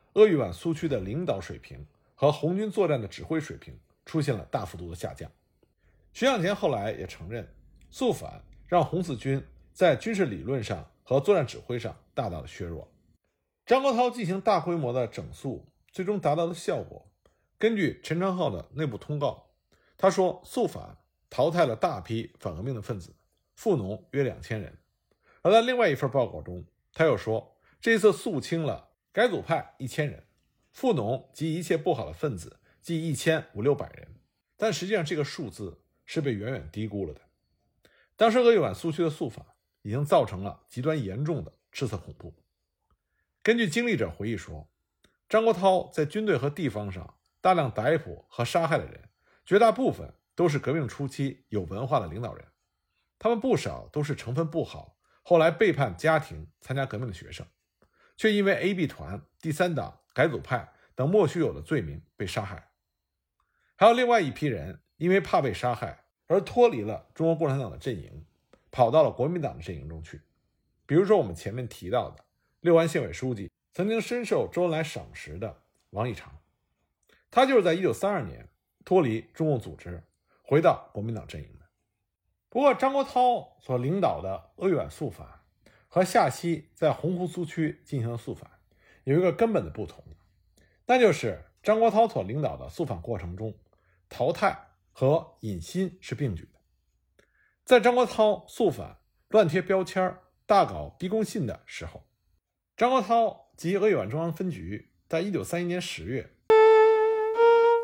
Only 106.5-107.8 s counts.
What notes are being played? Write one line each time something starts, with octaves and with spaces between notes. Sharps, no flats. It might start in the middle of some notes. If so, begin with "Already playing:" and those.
Already playing: A4
A#4